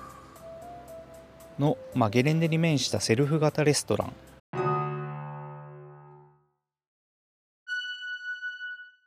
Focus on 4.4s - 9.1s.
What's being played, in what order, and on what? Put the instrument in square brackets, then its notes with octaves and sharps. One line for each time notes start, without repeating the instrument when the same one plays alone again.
[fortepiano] D2 F#4 D#6
[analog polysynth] F#6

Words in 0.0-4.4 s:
の、まあ、ゲレンデに面したセルフ型レストラン。